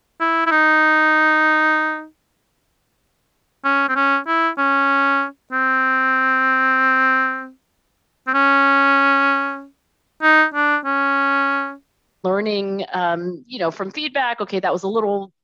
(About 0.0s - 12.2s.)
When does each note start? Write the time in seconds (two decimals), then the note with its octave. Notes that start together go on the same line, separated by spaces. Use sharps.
0.21 E4
0.47 E4
0.51 D#4
3.65 C#4
3.89 C4
3.96 C#4
4.27 E4
4.58 C#4
5.53 C4
8.28 C4
8.34 C#4
10.23 D#4
10.55 D4
10.85 C#4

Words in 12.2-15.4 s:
learning um, you know from feedback okay that was a little